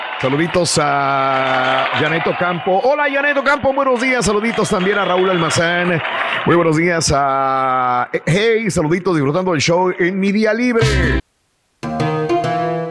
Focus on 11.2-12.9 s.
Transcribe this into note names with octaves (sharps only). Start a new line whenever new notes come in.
D#2
D#3
F4
E3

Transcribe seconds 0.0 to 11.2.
Saluditos a Janeto Campo. Hola, Janeto Campo, buenos días. Saluditos también a Raúl Almazán. Muy buenos días a. Hey, saluditos disfrutando del show en mi día libre.